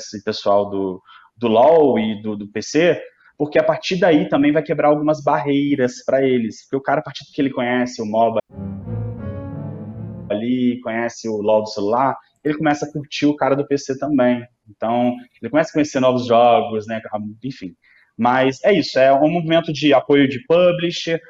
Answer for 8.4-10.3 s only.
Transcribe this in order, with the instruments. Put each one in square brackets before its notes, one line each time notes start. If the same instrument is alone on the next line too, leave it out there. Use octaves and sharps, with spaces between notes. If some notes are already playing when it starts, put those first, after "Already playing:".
[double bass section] E2 G2 C#3 G3
A1 A2 F3 A#3 B3
F1 B1 G2 G#3 C#4
G#2 D3 E3 F3 A3
C#2 A2 F3